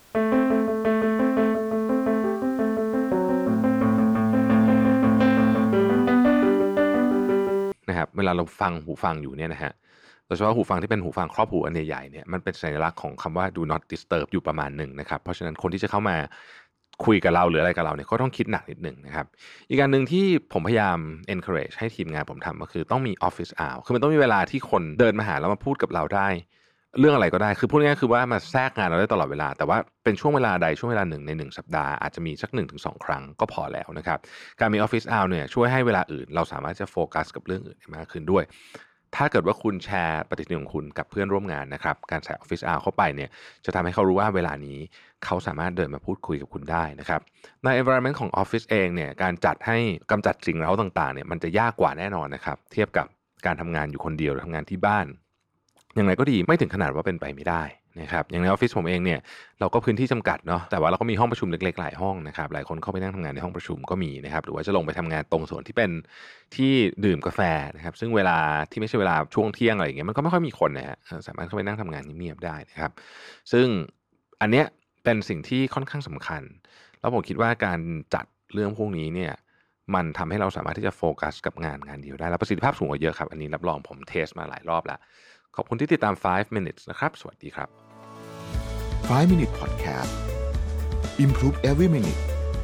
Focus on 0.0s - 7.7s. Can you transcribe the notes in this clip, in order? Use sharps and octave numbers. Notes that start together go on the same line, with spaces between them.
A3
C4
A3
A3
A3
A3
C4
A3
A3
A3
C4
A3
G4
C4
A3
A3
C4
F#3
C4
A2
C4
A2
A2
A2
C4
A2
C4
C4
A2
C4
A2
A2
G3
B3
B3
D4
G3
G3
D4
B3
G3
G3
G3